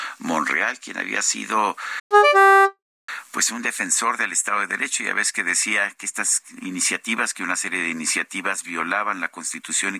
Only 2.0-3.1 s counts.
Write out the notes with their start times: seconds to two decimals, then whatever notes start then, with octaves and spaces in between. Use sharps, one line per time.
2.13 G#4
2.23 D5
2.34 G4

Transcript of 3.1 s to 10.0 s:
pues un defensor del Estado de Derecho. Ya ves que decía que estas iniciativas, que una serie de iniciativas violaban la Constitución y